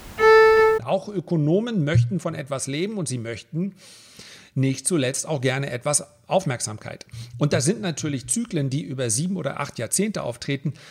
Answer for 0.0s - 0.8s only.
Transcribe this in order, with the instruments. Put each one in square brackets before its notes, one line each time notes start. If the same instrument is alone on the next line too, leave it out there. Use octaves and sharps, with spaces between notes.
[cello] A4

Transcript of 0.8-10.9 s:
Auch Ökonomen möchten von etwas leben und sie möchten nicht zuletzt auch gerne etwas Aufmerksamkeit. Und da sind natürlich Zyklen, die über sieben oder acht Jahrzehnte auftreten,